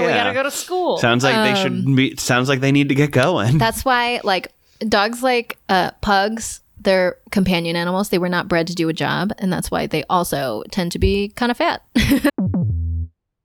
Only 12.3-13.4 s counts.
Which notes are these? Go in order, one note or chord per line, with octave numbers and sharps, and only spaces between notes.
F#3
F#2
F3
G#2
E2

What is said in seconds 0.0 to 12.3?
We gotta go to school. sounds like they should be. Sounds like they need to get going. That's why, like, dogs like uh, pugs, they're companion animals. They were not bred to do a job. And that's why they also tend to be kind of fat.